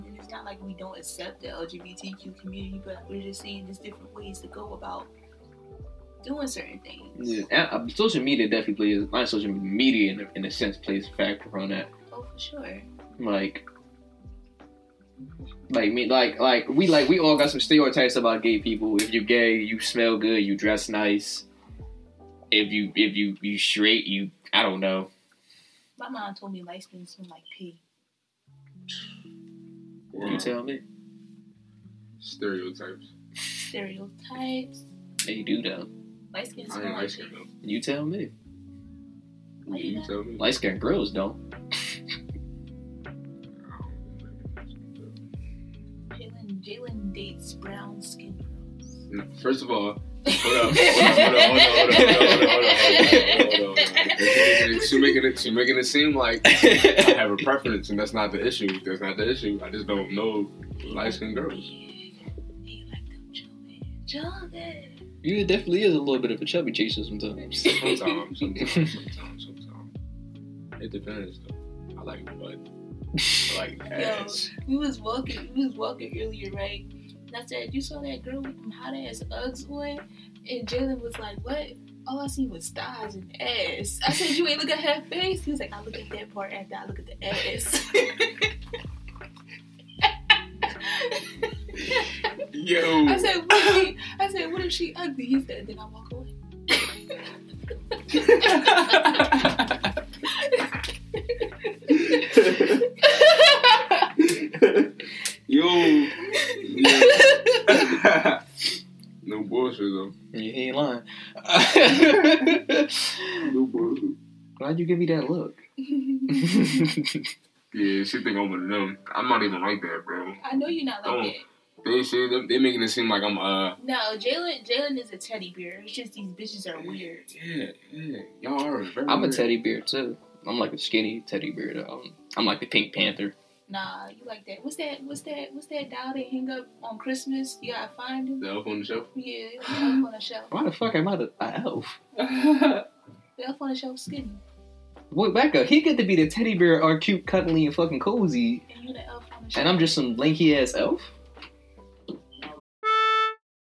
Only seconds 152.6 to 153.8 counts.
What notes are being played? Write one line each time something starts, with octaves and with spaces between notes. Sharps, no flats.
A4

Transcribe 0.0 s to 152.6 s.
and it's not like we don't accept the LGBTQ community, but we're just seeing there's different ways to go about doing certain things. Yeah, and, uh, social media definitely plays. My social media, in a, in a sense, plays a factor on that. Oh, for sure. Like, like me, like like we like we all got some stereotypes about gay people. If you're gay, you smell good, you dress nice. If you if you you straight, you I don't know. My mom told me light skin smell like pee. You tell me. Stereotypes. Stereotypes. They do though. Light skin I smell ain't like like skin though. You tell me. Why you You tell me. Light skin girls don't. Jalen Jalen dates brown skin girls. First of all, Hold up. She's making it. She's making it seem like I have a preference, and that's not the issue. That's not the issue. I just don't know light skinned girls. You definitely is a little bit of a chubby chaser sometimes. Sometimes, sometimes, sometimes, sometimes. It depends. Though. I like butt. I like ass. Yo, we was walking. We was walking earlier, right? And I said, You saw that girl with them hot ass Uggs on? And Jalen was like, What? All I seen was thighs and ass. I said, You ain't look at her face? He was like, I look at that part after I look at the ass. Yo. I said, what if she, I said, what if she ugly? He said, then I walk away. Yo. Yeah. no bullshit though. you ain't lying. No bullshit. Why'd you give me that look? Yeah, she think I'm one of them. I'm not even like that, bro. I know you're not like Oh. that. They say they, they making it seem like I'm uh No, Jalen Jalen is a teddy bear. It's just these bitches are weird. yeah yeah y'all are very I'm a teddy bear too. I'm like a skinny teddy bear though. I'm like the Pink Panther. Nah, you like that. What's that? What's that? What's that doll they hang up on Christmas? You gotta find him. The elf on the shelf. Yeah, the elf on the shelf. Why the fuck am I the a elf? The elf on the shelf skinny. Wait, back up. He get to be the teddy bear, all cute, cuddly, and fucking cozy, And you the elf on the shelf. and I'm just some lanky ass elf.